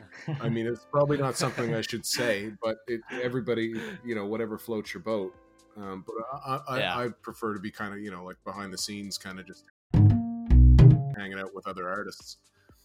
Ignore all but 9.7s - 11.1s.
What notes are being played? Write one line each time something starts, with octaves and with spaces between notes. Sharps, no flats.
G#2 D3
A#3
B1
C3 D#3
C#3